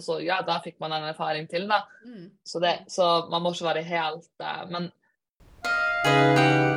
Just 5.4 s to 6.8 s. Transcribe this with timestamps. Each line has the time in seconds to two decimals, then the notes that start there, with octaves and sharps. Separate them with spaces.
5.64 D#5 F5
6.04 C#3 E3 D#4 G#4 B4 D#5
6.36 G4 F#5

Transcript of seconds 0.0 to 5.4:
og så ja, da fikk man en erfaring til, da. Mm. Så, det, så man må ikke være helt eh, men,